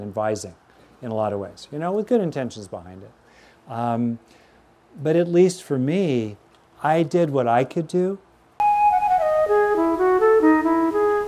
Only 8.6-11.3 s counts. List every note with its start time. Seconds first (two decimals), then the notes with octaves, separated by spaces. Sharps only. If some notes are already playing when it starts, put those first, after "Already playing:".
Already playing: G#5
8.91 F#5
9.00 G#5
9.09 F#5
9.19 E5
9.22 D#5
9.48 G#4
9.76 E4
9.98 F#4
10.20 A4
10.41 D#4
10.64 E4
10.92 G#4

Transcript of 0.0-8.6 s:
advising in a lot of ways, you know, with good intentions behind it. Um, but at least for me, I did what I could do